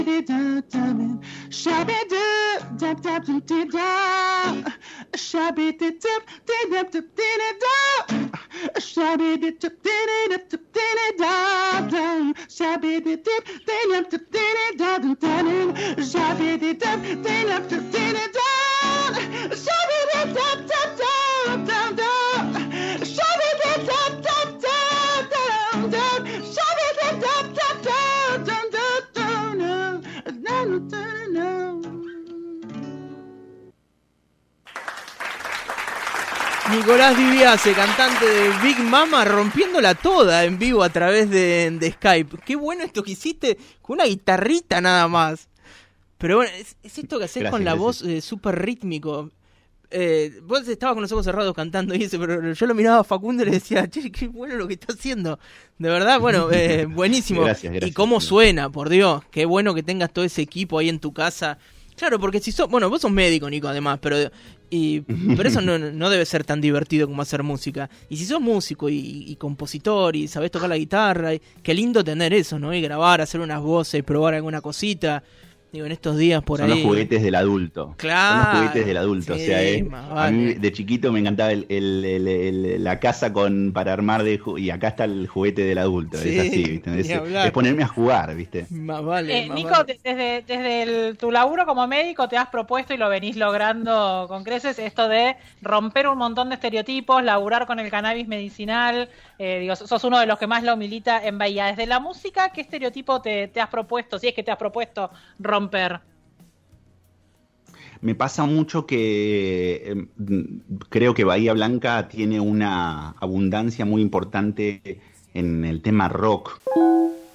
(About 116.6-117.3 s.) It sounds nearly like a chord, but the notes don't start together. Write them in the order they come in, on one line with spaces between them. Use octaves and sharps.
C5 G#5 E4 F#5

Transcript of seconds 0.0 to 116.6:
dee da da shabby da da da da da da shabby da da da da da da shabby da da da da da da shabby dip dip then up to then it down down shabby dip then up to then it down shabby dip dip dip down down Nicolás Diviase, cantante de Big Mama, rompiéndola toda en vivo a través de, de, Skype. Qué bueno esto que hiciste con una guitarrita nada más. Pero bueno, es, es esto que haces Gracias, con la gracias. voz eh, súper rítmico. Eh, vos estabas con los ojos cerrados cantando y eso, pero yo lo miraba a Facundo y le decía, che, qué bueno lo que está haciendo. De verdad, bueno, eh, buenísimo. Gracias, gracias. y cómo suena, por Dios. Qué bueno que tengas todo ese equipo ahí en tu casa. Claro, porque si sos, bueno, vos sos médico, Nico, además, pero y pero eso no, no debe ser tan divertido como hacer música. Y si sos músico y, y compositor y sabés tocar la guitarra, y, qué lindo tener eso, ¿no? Y grabar, hacer unas voces, probar alguna cosita. Digo, en estos días por Son ahí. los juguetes del adulto. Claro. Son los juguetes del adulto. o sea, eh, a mí de chiquito me encantaba el, el- el- el- la casa con para armar de y acá está el juguete del adulto. Sí, es así, Es, ponerme a jugar, ¿viste? Más vale. Eh, más Nico, vale. desde, desde el- tu laburo como médico te has propuesto y lo venís logrando con creces esto de romper un montón de estereotipos, laburar con el cannabis medicinal. eh, digo, sos uno de los que más lo milita en Bahía. Desde la música, ¿qué estereotipo te, te has propuesto, si es que te has propuesto romper? Me pasa mucho que eh, mm, creo que Bahía Blanca tiene una abundancia muy importante en el tema rock.